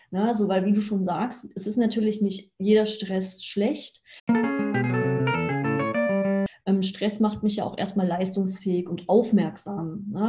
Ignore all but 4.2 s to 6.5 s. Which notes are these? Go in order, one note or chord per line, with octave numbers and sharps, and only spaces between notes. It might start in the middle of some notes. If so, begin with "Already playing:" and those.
A#3
A4
C#4 G#4
G#3
B2 G4
G#4
F#3 A4
C3
C3
A#4
E2 A4
C#3 G#4
A2 A4
A2 C#5
A#3 D5
G3
G3